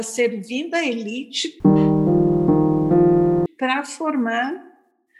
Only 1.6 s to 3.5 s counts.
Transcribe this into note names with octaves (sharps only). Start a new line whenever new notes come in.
D#3 G3
F3
D#3
F3